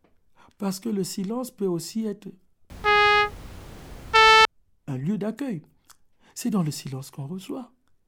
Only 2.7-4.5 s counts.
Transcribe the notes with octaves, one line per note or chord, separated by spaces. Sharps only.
G#4
A4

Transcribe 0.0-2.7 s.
Parce que le silence peut aussi être